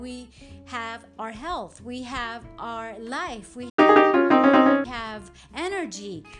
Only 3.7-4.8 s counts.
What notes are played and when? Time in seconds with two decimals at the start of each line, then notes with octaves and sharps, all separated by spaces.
3.78 D#4 G4
3.89 G#4
3.96 D#4 G4
4.14 C#4 F4
4.30 C4 D#4
4.44 C#4
4.53 C4 D#4
4.66 C#4